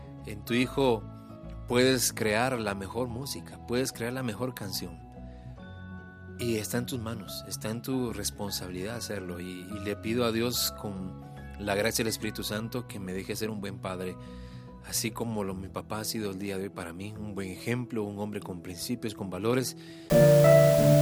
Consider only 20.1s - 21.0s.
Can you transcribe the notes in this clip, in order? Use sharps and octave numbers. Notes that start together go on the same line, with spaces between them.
D3 F3 A#3 D5
E5
D3 A3 D4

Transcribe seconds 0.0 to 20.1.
En tu hijo puedes crear la mejor música, puedes crear la mejor canción. Y está en tus manos, está en tu responsabilidad hacerlo. Y, le pido a Dios con la gracia del Espíritu Santo que me deje ser un buen padre así como lo, mi papá ha sido el día de hoy para mí, un buen ejemplo, un hombre con principios, con valores,